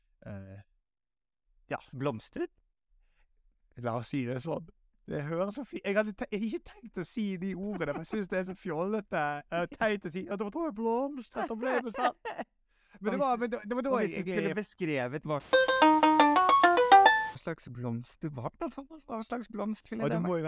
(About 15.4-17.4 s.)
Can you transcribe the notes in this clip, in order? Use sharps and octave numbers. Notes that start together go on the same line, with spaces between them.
C5
C5
D#4
D#4
D4
F#4
C#6
F4
B4
G4
A5